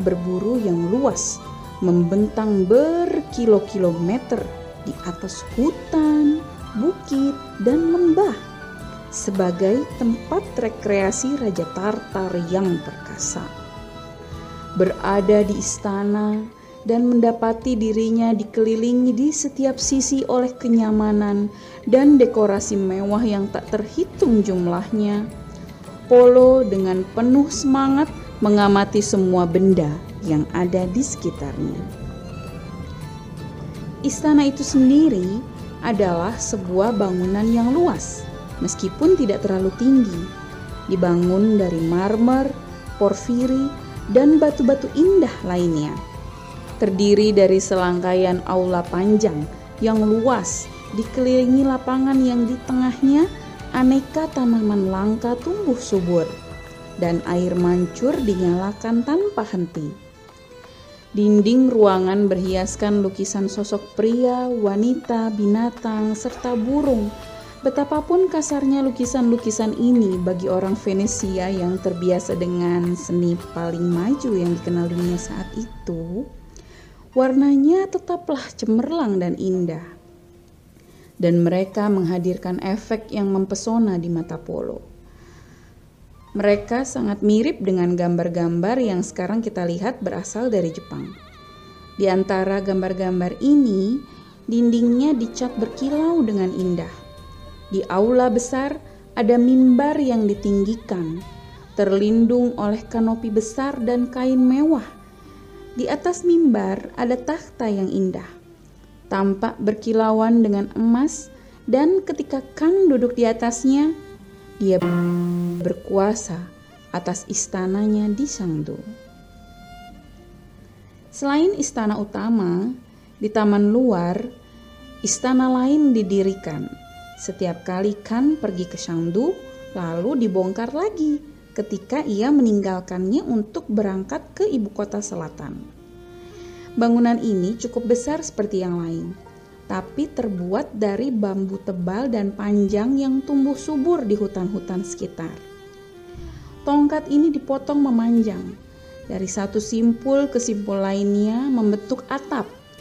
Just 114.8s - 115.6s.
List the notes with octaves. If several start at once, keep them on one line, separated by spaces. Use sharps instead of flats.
F3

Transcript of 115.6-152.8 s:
berkuasa atas istananya di Sangdo. Selain istana utama, di taman luar, istana lain didirikan. Setiap kali Kan pergi ke Shangdu, lalu dibongkar lagi ketika ia meninggalkannya untuk berangkat ke ibu kota selatan. Bangunan ini cukup besar seperti yang lain, tapi terbuat dari bambu tebal dan panjang yang tumbuh subur di hutan-hutan sekitar. Tongkat ini dipotong memanjang, dari satu simpul ke simpul lainnya membentuk atap,